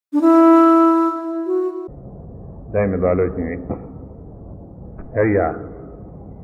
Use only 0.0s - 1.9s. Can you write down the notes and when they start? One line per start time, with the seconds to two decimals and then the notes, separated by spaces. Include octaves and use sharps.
0.13 D4
0.21 E4
1.46 F#4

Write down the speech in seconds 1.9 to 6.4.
လိုက်မသွားလို့ရှိရင်အဲ့ဒီဟာ